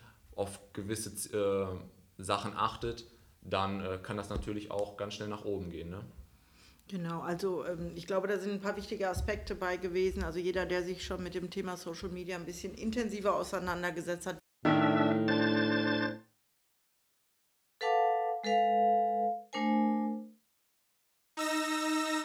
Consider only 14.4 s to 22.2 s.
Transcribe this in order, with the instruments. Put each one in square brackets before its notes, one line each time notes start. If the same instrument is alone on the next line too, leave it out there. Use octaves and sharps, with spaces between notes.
[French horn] A2 [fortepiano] D#3 [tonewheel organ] D4 E5
[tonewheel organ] D4 C5 A6
[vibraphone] A4 B4 F5 F#5 A5 D6
G#3 A4 B4 F5
A3 D4 A#4 C5 G#5
[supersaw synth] D#4 E6 A#6